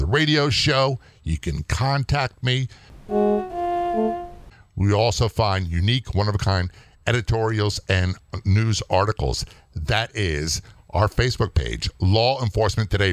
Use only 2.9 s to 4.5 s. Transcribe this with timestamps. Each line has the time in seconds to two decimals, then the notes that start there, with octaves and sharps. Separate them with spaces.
3.10 G#3 F#4
3.52 F4
3.94 A3